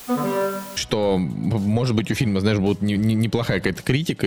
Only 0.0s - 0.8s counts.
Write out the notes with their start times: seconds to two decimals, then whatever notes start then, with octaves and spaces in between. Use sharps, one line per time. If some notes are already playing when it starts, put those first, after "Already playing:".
0.09 B3
0.16 D3
0.23 G3